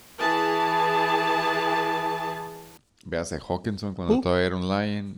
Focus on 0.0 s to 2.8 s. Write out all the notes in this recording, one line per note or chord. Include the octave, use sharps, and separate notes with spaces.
E3 G#4 A5